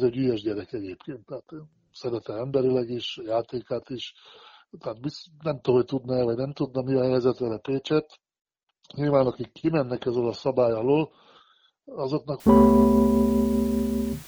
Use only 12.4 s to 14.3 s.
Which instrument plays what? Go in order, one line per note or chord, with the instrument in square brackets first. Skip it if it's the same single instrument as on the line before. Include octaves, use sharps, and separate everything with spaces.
[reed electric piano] C#2 A3 B3 G4 C#5 B5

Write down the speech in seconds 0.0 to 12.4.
egy ügyes gyerek egyébként, tehát szerete emberileg is, játékát is. Tehát nem tudom, hogy tudna-e, vagy nem tudna, mi a helyzet vele Pécset. Nyilván, akik kimennek ezzel a szabály alól, azoknak